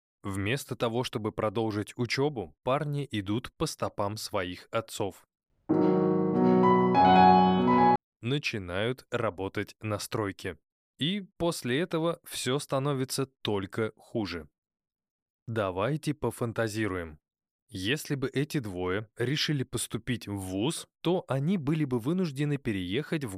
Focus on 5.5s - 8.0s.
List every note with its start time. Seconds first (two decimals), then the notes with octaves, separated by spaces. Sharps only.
5.69 G#2 D#3 F#3
6.33 B2 F#3
6.63 B5
6.95 F#2 F#3 G#5
7.05 F#5
7.16 G#5
7.57 B2 F#3
7.67 B5
7.78 G#5